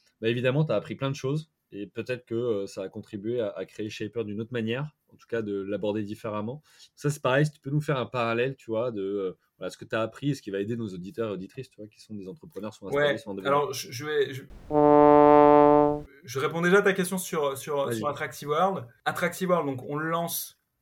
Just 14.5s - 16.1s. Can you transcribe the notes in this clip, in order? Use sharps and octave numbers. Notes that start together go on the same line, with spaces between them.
D3